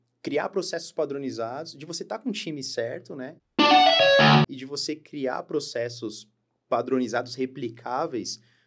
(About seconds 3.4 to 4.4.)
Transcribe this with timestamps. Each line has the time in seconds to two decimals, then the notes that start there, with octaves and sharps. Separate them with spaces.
3.59 D4
3.71 F#5
3.86 E5
4.00 C#5
4.19 D2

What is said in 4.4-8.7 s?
E de você criar processos padronizados, replicáveis,